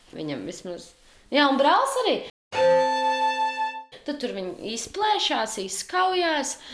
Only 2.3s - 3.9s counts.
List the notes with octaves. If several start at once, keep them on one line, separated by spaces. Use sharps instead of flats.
C4 B4 A5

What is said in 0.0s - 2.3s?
viņam vismaz. Jā, un brālis arī.